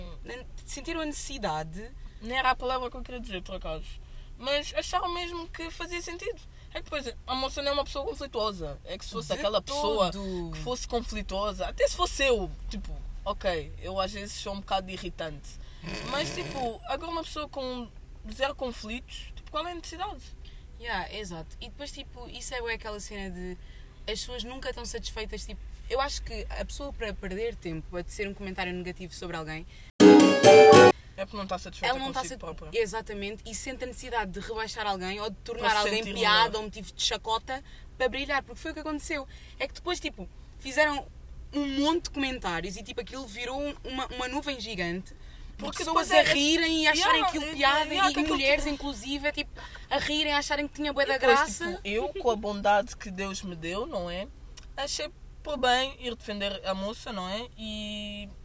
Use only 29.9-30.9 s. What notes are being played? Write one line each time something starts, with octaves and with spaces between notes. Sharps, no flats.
B3 C#4 D#4 G#4
C#5
F4 A4 D5 F#5 G5
C#4 F#4 B4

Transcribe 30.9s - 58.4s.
É porque não está satisfeita ela não está consigo sat- própria. Exatamente, e sente a necessidade de rebaixar alguém ou de tornar Para alguém piada melhor. ou motivo de chacota para brilhar, porque foi o que aconteceu. É que depois, tipo, fizeram um monte de comentários e, tipo, aquilo virou uma, uma nuvem gigante. Porque pessoas a é- rirem e acharem Yeah, aquilo é- piada yeah, e, que mulheres, inclusive, tipo, a rirem, acharem que tinha bué da Depois, graça. tipo, eu, com a bondade que Deus me deu, não é? Achei por bem ir defender a moça, não é? E